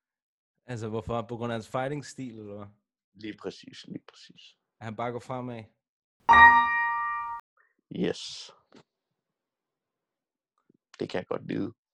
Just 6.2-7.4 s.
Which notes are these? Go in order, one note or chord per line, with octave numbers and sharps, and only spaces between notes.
A#5 D6 A#6